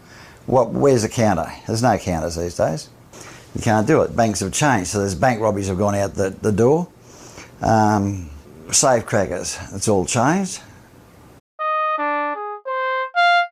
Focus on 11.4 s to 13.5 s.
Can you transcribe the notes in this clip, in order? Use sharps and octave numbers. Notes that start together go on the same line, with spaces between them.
D#5
D4
G#4
C5
F5